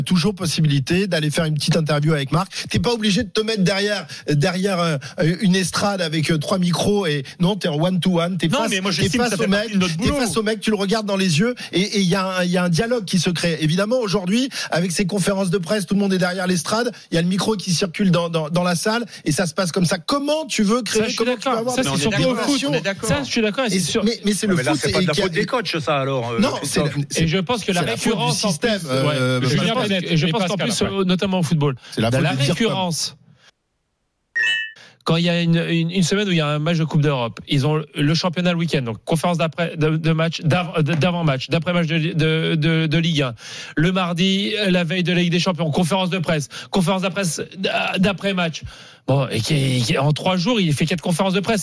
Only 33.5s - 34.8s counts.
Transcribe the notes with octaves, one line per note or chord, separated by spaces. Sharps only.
A6 A#6 E7 F#7